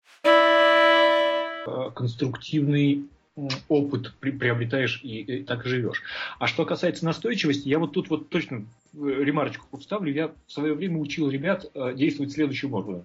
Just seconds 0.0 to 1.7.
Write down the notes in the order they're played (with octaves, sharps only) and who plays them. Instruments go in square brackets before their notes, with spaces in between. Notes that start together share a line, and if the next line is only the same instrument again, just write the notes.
[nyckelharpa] E4 [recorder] D5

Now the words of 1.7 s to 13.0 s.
конструктивный опыт при- приобретаешь и, и так живешь. А что касается настойчивости, я вот тут вот точно э, ремарочку вставлю. Я в свое время учил ребят э, действовать следующим образом.